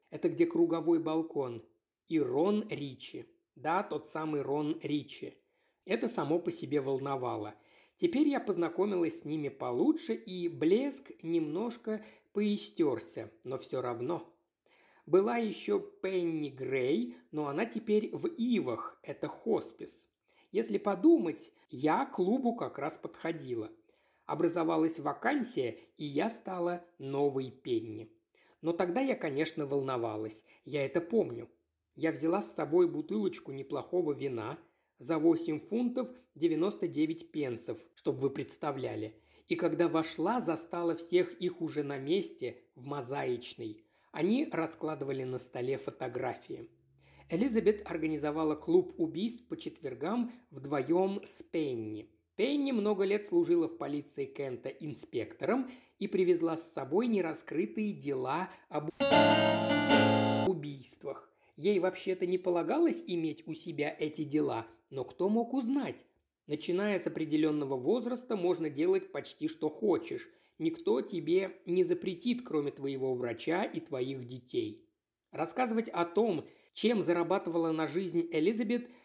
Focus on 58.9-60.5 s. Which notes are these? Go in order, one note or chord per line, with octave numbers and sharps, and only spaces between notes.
C#4
A2 F3 G#3 C#4 D4
D#4
D4
A2 F3 G#3 C#4 D4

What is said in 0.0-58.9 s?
Это где круговой балкон. И Рон Ричи. Да, тот самый Рон Ричи. Это само по себе волновало. Теперь я познакомилась с ними получше, и блеск немножко поистерся, но все равно. Была еще Пенни Грей, но она теперь в Ивах, это хоспис. Если подумать, я к клубу как раз подходила. Образовалась вакансия, и я стала новой Пенни. Но тогда я, конечно, волновалась. Я это помню. Я взяла с собой бутылочку неплохого вина за 8 фунтов 99 пенсов, чтобы вы представляли. И когда вошла, застала всех их уже на месте, в мозаичной. Они раскладывали на столе фотографии. Элизабет организовала клуб убийств по четвергам вдвоем с Пенни. Пенни много лет служила в полиции Кента инспектором и привезла с собой нераскрытые дела об